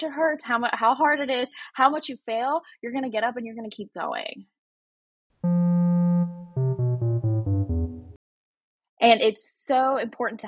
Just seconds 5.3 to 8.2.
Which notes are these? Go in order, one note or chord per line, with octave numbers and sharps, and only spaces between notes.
F3
C3
B2
A#2
A2
G2
E2